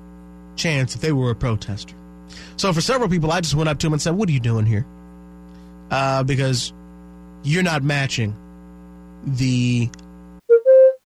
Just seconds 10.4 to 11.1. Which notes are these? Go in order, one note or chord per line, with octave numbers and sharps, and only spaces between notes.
A#4
C5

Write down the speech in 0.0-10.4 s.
chance that they were a protester. So for several people, I just went up to them and said, What are you doing here? Uh, because you're not matching the